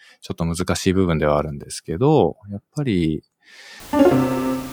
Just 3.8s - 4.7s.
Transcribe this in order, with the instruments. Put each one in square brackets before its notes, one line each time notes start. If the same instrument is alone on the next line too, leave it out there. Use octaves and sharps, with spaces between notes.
[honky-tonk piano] D4
C#4
F4
C3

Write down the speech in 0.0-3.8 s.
ちょっと難しい部分ではあるんですけど、やっぱり、